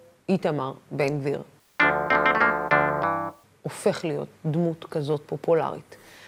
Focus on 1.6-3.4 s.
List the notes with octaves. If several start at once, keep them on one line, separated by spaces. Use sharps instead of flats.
D2 D3 F3 D4
D2 D3 F3 C4
C4
A3
D2 D3 F3 A#3
D2 D3 F3 D4
G2 E3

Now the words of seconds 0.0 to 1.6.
איתמר בן גביר